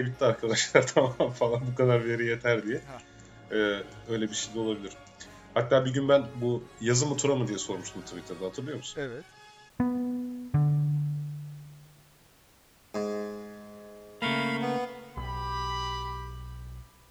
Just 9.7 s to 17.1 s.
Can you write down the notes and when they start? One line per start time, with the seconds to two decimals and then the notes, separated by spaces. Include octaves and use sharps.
9.80 B3
10.54 D3
12.95 G#2
14.22 C#3 A3 A#3 F5 B5
14.62 B3
15.17 B1 G4 B5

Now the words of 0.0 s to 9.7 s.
bitti arkadaşlar tamam falan bu kadar veri yeter diye. E, öyle bir şey de olabilir. Hatta bir gün ben bu yazı mı tura mı diye sormuştum Twitter'da hatırlıyor musun? Evet.